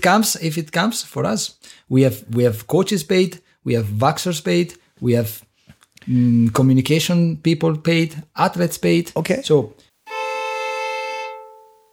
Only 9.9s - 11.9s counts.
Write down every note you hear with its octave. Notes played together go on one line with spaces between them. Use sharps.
A4 C5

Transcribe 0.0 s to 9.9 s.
comes, if it comes for us, we have we have coaches paid, we have vaxxers paid, we have mm, communication people paid, athletes paid. Okay. So